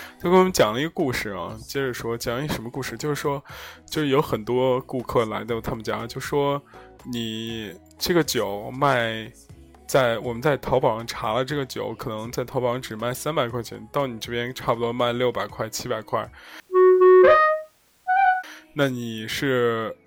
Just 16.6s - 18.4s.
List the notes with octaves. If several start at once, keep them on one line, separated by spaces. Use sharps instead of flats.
F#4
F#4
C5
D#5
F#5
G5
F#5